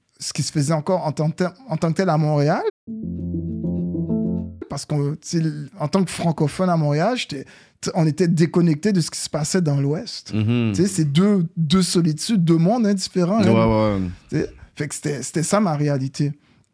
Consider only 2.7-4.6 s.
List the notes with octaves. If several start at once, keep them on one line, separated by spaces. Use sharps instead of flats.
A3
F2
F2
E3
A3
F2
F2
E3
A3
F2